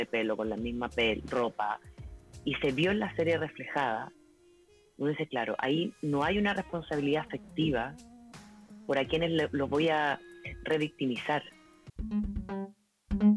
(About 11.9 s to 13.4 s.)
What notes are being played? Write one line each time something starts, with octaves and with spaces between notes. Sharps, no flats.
A3
G#3
G3
F#3
G3
G3
G#3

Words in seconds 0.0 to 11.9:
de pelo, con la misma pel, ropa, y se vio en la serie reflejada, uno dice, claro, ahí no hay una responsabilidad afectiva por a quienes le- los voy a revictimizar.